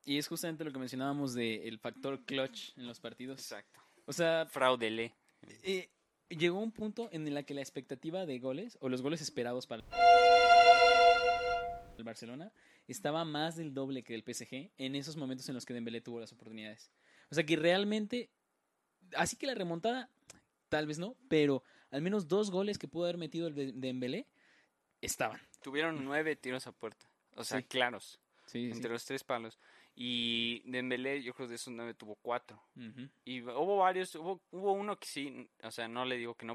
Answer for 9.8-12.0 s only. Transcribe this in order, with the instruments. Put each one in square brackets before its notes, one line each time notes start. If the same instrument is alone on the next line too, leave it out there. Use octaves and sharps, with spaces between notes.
[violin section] B4 F5 F6